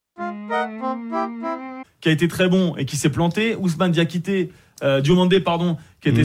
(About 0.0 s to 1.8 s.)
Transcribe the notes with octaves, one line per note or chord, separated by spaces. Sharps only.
G#3 F4
A3 A#4 D#5 F#5
A#3 C4
E4 G4
C4 E4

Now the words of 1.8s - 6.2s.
qui a été très bon et qui s'est planté, Ousmane Diakité, euh, Diomandé, pardon, qui était Mhm.